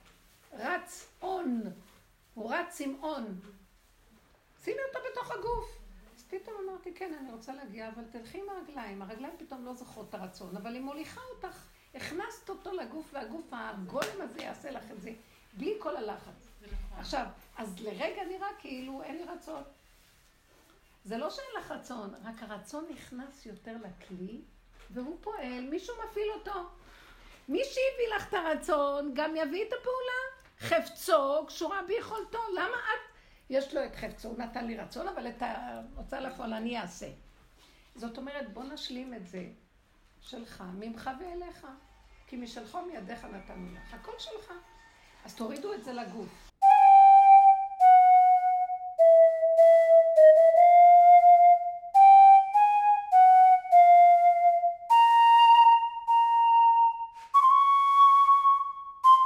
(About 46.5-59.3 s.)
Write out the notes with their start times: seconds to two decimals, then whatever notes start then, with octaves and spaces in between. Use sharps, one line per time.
46.62 G5
46.70 G#5
46.78 G5
47.80 F#5
48.99 E5
49.58 E5
50.16 D#5
50.36 E5
50.56 F5
51.95 G5
52.54 G#5
53.12 F#5
53.72 F5
54.90 A#5
56.08 A#5
57.34 C#6
57.42 C6
57.50 C#6
59.04 C6